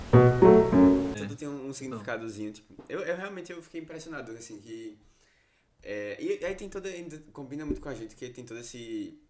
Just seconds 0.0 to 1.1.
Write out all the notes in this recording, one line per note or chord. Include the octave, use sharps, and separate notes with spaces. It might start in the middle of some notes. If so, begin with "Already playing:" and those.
B2
F#3 A3
F#2